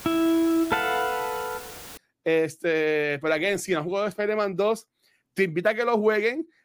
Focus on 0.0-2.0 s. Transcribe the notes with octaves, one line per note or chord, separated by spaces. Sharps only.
E4
A4 B4 F5 F#5 A5